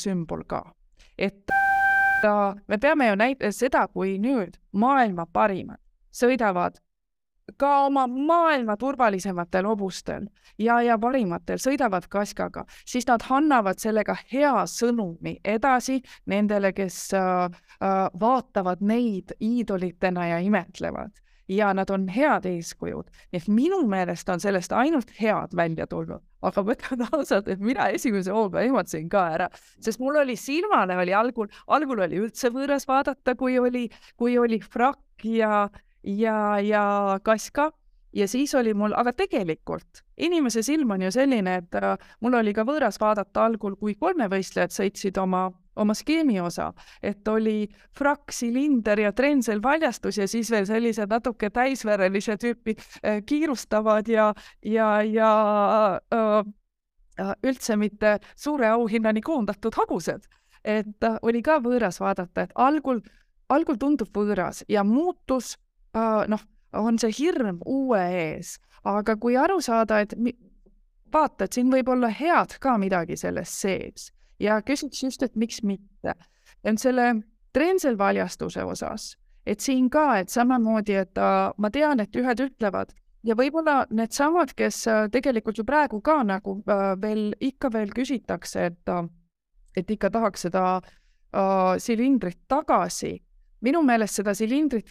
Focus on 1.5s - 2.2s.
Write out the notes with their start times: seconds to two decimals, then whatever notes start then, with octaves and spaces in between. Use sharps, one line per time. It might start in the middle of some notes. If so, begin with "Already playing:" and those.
Already playing: G5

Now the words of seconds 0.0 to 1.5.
sümbol ka. et